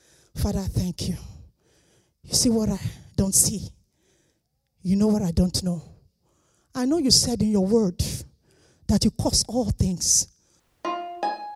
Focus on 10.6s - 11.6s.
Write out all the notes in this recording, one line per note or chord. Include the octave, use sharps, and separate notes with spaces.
F4
G#5